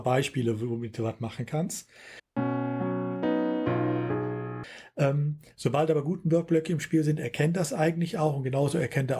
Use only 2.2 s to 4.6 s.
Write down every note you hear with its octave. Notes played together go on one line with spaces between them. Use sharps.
B2 C#4
F#3
B3 D#4
B1 F4
B1 G#4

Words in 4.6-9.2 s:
Ähm, sobald aber Gutenberg-Blöcke im Spiel sind, erkennt das eigentlich auch und genauso erkennt er